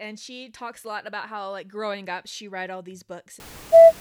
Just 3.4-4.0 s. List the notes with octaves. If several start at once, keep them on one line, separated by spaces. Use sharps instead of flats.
E5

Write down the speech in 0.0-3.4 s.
And she talks a lot about how, like, growing up, she read all these books